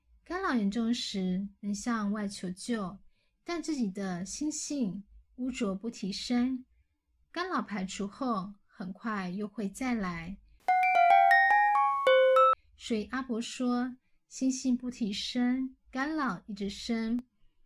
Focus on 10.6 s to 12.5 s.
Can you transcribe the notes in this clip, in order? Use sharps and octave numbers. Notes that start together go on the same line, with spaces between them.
F#5
D7
F5
G5
A#6
G#5
C#6
C5
E6